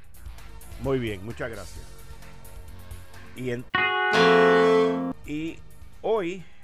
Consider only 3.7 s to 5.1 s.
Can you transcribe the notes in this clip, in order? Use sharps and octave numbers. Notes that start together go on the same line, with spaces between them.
F#4 G#4
F2 A3 A#3 G#5